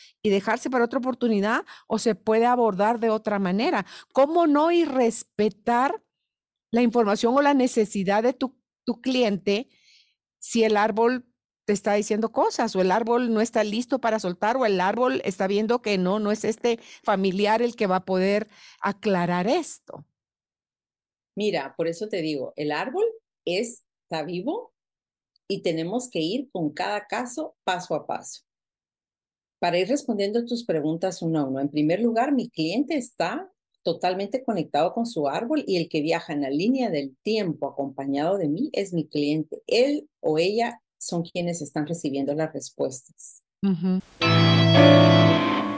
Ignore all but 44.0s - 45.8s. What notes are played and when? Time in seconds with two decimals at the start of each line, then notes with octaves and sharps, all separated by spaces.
44.22 D2 A2 C3 E3 E5
44.75 G#2 C3 D4 F4 C#5